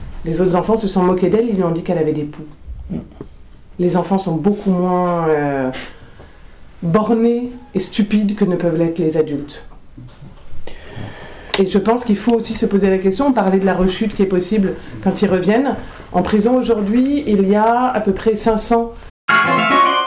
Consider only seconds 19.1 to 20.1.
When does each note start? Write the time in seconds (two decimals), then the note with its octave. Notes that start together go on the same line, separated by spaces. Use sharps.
19.29 A3 F#4 G#4 F6
19.44 E3 C4 C#4 F4
19.57 A3 E5 F5
19.70 C#4 F4 F#4 D#5 C#6
19.85 C5 D5 D#5 F#5 C6